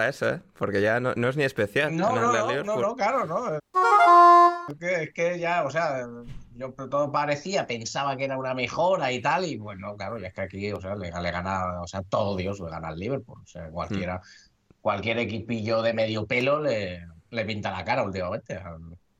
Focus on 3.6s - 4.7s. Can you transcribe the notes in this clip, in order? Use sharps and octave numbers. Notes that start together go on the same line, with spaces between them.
F#4
A#4
G#4
F5
F4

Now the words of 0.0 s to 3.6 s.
a eso, ¿eh? Porque ya no, no es ni especial. No, no, no, no, Liverpool. no, claro, no.